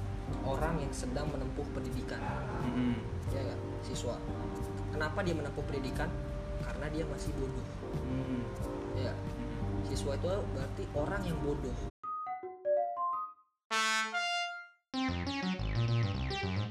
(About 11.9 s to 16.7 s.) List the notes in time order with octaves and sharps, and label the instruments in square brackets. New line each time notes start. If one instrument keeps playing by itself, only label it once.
[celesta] D#6
F#5
F#4
D5
F5
C6
D#6
[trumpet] A3
F5
[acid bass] C4
F2
C#4
F#3
G#1
A#2
A#2
G2
C2
G4
F#2
G#2